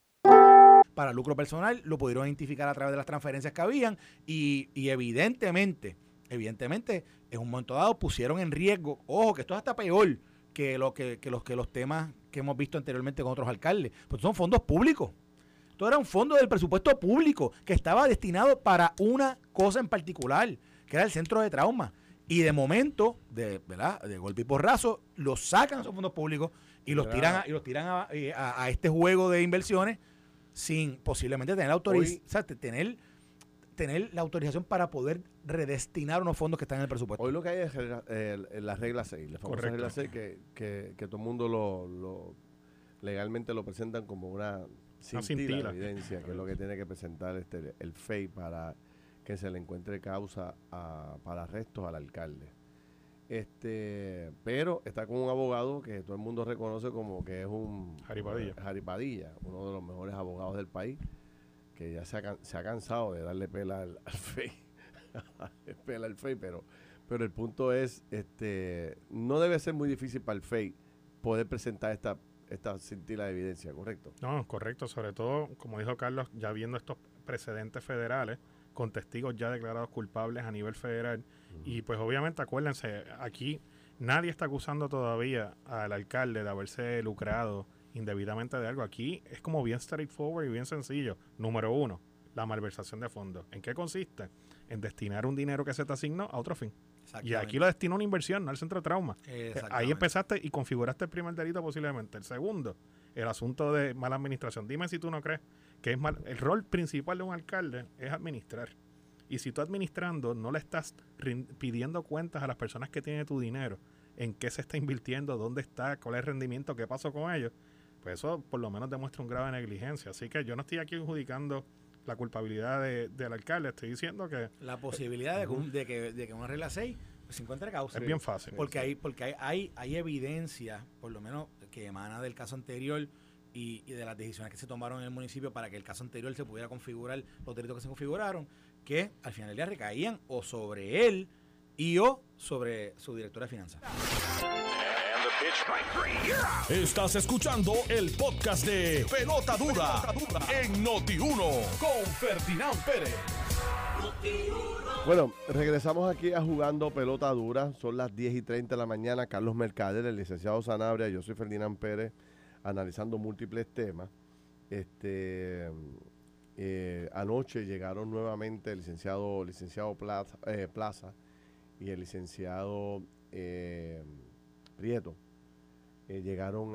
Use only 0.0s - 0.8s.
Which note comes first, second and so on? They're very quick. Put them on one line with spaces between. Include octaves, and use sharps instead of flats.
G4 B3 A4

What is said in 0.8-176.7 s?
para lucro personal, lo pudieron identificar a través de las transferencias que habían y, evidentemente, evidentemente, en un momento dado pusieron en riesgo, ojo, que esto es hasta peor que, lo que, que los, que los temas que hemos visto anteriormente con otros alcaldes, pues son fondos públicos. Todo era un fondo del presupuesto público que estaba destinado para una cosa en particular que era el centro de trauma. Y de momento, de, ¿verdad? de golpe y porrazo, los sacan esos fondos públicos y los tiran, a, y los tiran eh, a, a, este juego de inversiones sin posiblemente tener, autoriz o sea, tener, tener la autorización para poder redestinar unos fondos que están en el presupuesto. Hoy lo que hay es eh, la regla 6, la famosa regla 6 que, que, que, todo el mundo lo, lo, legalmente lo presentan como una cintila, de evidencia, que es lo que tiene que presentar este, el FEI para que se le encuentre causa a, para arrestos al alcalde. Este, pero está con un abogado que todo el mundo reconoce como que es un Jaripadilla, Jaripadilla uno de los mejores abogados del país, que ya se ha, se ha cansado de darle pela al, al FEI, pela al FEI, pero, pero el punto es, este, no debe ser muy difícil para el FEI poder presentar esta esta cintila de evidencia, ¿correcto? No, correcto, sobre todo, como dijo Carlos, ya viendo estos precedentes federales, con testigos ya declarados culpables a nivel federal. Uh -huh. Y pues obviamente acuérdense, aquí nadie está acusando todavía al alcalde de haberse lucrado indebidamente de algo. Aquí es como bien straightforward y bien sencillo. Número uno, la malversación de fondos. ¿En qué consiste? En destinar un dinero que se te asignó a otro fin. Y aquí lo destinó a una inversión, no al centro de trauma. Ahí empezaste y configuraste el primer delito posiblemente. El segundo, el asunto de mala administración. Dime si tú no crees que es mal, el rol principal de un alcalde es administrar. Y si tú administrando no le estás pidiendo cuentas a las personas que tienen tu dinero, en qué se está invirtiendo, dónde está, cuál es el rendimiento, qué pasó con ellos, pues eso por lo menos demuestra un grave negligencia. Así que yo no estoy aquí adjudicando la culpabilidad de, del alcalde, estoy diciendo que... La posibilidad de, de, que, de que una regla 6 se encuentre causa. Es bien fácil. Porque hay, porque hay, hay, hay evidencia, por lo menos que emana del caso anterior, y, y, de las decisiones que se tomaron en el municipio para que el caso anterior se pudiera configurar, los delitos que se configuraron, que al final del día recaían o sobre él y o sobre su directora de finanzas. Estás escuchando el podcast de Pelota Dura, en Noti1 con Ferdinand Pérez. Bueno, regresamos aquí a jugando pelota dura. Son las 10 y 30 de la mañana. Carlos Mercader, el licenciado Sanabria, yo soy Ferdinand Pérez analizando múltiples temas. Este eh, anoche llegaron nuevamente el licenciado, licenciado Plaza, eh, Plaza y el licenciado eh, Prieto. llegaron